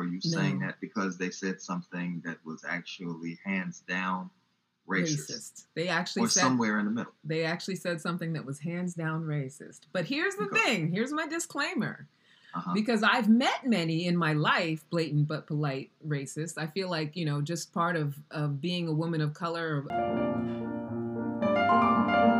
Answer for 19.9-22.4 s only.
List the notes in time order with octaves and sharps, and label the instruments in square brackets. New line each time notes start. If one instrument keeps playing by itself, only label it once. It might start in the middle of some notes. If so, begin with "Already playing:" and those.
Already playing: [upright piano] F2 C3 F3 A#3 D4 F5
D5
C3 F3 A#3 D4
D5
A#2
A#3 D4
A#2
A#3 D4
G2 D5
F5
G3 A#3 C6
D6
G2
F5
D5
G3 A#3